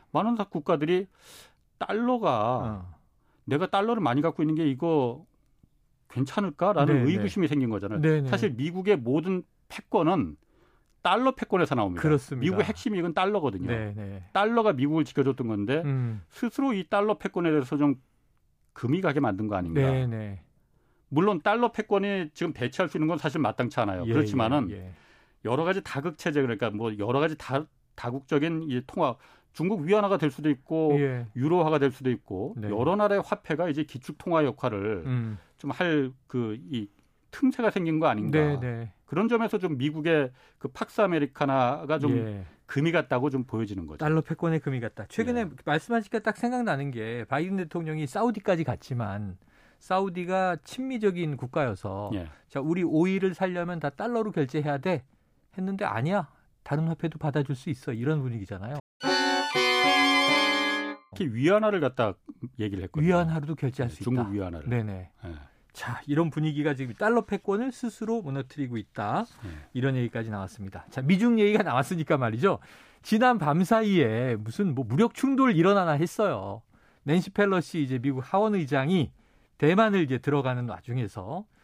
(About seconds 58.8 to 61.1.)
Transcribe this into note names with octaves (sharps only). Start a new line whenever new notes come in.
C4 C#4 F#4 A5 F#6
B3 F#4 C6 D6
C#4
G#3 D4